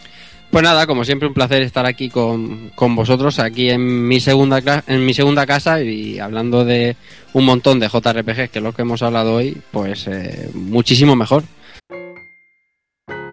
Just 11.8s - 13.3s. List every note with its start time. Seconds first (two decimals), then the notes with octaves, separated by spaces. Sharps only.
11.90 F3 C#5 C7
12.16 C7
13.08 C#2 F3 G#4 A#5 F#6 B6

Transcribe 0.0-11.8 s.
Pues nada, como siempre un placer estar aquí con, con vosotros, aquí en mi segunda en mi segunda casa y hablando de un montón de JRPGs que es lo que hemos hablado hoy, pues eh, muchísimo mejor.